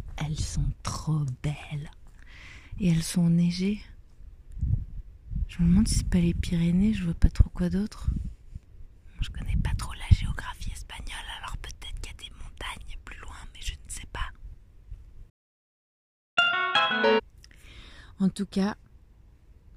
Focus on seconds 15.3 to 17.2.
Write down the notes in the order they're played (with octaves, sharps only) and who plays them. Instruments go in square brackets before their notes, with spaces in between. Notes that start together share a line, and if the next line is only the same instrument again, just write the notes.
[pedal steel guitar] F5
F#4
C5 E5 G#5
A3 B3 F#6
[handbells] A4 C#5 A#5